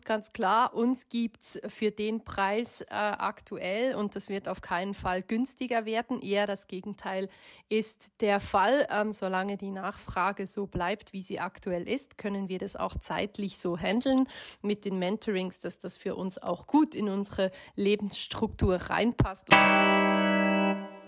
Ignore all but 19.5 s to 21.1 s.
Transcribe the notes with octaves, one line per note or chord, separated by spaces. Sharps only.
G3 D#4 E4 G4 B4 C#5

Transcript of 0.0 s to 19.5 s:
ganz klar, uns gibt's für den Preis äh, aktuell und das wird auf keinen Fall günstiger werden. Eher das Gegenteil ist der Fall. Ähm, solange die Nachfrage so bleibt, wie sie aktuell ist, können wir das auch zeitlich so handeln mit den Mentorings, dass das für uns auch gut in unsere Lebensstruktur reinpasst.